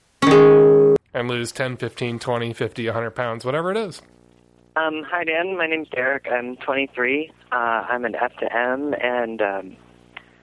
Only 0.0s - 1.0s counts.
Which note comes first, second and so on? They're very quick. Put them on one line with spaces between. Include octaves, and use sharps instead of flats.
C#4 D#3 G#3